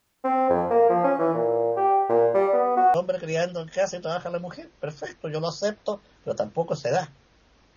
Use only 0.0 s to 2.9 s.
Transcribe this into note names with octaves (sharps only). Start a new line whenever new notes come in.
C4
F2
A#3
F3
C#4
E3
A#2
G4
A#2
G3
B3
F#4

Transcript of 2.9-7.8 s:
hombre criando en casa y trabaja la mujer? Perfecto, yo lo acepto, pero tampoco se da.